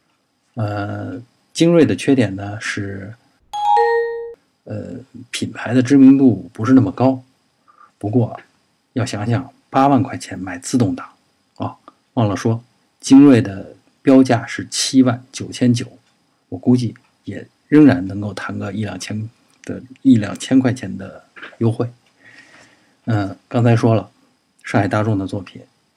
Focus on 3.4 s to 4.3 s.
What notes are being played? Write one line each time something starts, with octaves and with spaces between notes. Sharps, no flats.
G#5
A#5
A#4